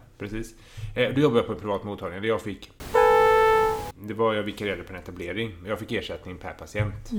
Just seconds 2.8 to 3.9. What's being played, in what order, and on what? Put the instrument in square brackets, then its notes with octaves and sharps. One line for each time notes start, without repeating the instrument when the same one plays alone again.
[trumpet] A4 [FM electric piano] B4 G#5